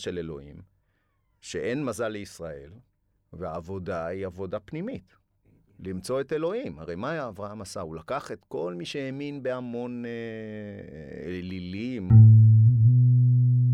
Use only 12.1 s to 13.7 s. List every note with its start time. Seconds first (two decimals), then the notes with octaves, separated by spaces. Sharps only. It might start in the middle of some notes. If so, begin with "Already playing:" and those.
Already playing: A2
12.66 B2
12.75 A2
12.85 B2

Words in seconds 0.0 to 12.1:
של אלוהים, שאין מזל לישראל, והעבודה היא עבודה פנימית. למצוא את אלוהים. הרי מה אברהם עשה? הוא לקח את כל מי שהאמין בהמון אה, אלילים